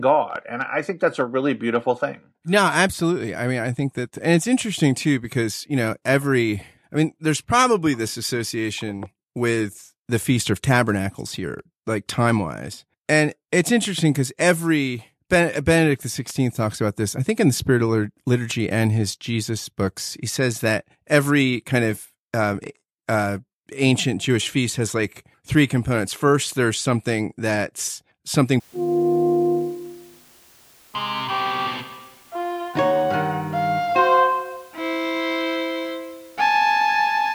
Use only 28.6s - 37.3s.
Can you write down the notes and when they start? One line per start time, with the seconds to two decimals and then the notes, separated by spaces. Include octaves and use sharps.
28.76 D#3 B3 F4
30.95 C3 G#3
31.29 B2 C4 G4
32.33 F4
32.75 D#2 D#4 C#5 F#5
33.10 G2 D#3
33.54 F5
33.96 F#4 C5
34.76 E4 C5
36.38 G#5 A5